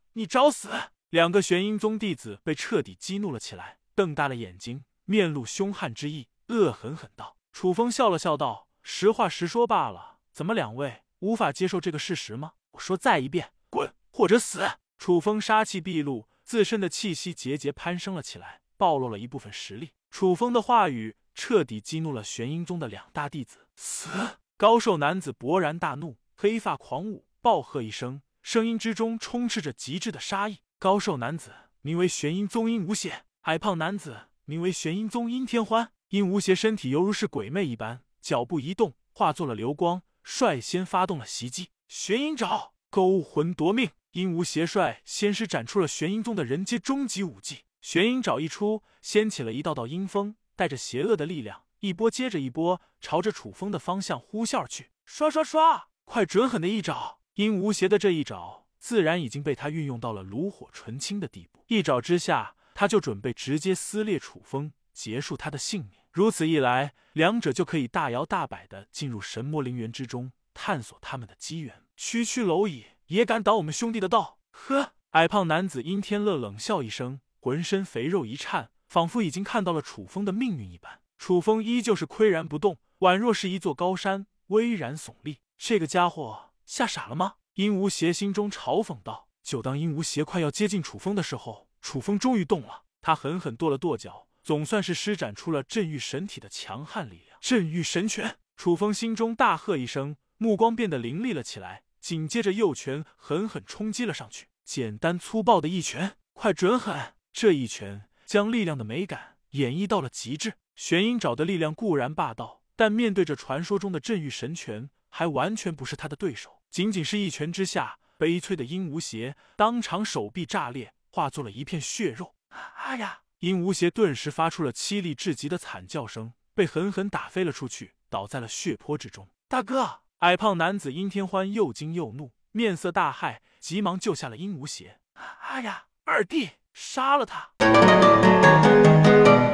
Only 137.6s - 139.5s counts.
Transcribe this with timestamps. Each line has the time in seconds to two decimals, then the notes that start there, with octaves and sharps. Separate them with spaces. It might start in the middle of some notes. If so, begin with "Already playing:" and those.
137.61 A2 C#5
137.74 D5
137.82 F#3 A3
137.88 D#5
138.02 A2 D5
138.23 F#3 A3
138.43 D#3 C#5
138.63 G#3 B3
138.84 D#3
139.04 G#3 B3
139.25 B2 D5